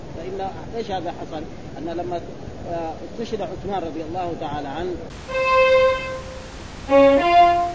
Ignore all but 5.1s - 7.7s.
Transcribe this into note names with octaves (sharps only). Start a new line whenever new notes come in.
C5
C#4 C#5
F4 F5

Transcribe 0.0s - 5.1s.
فإن إيش هذا حصل؟ أن لما آه، استشهد عثمان رضي الله تعالى عنه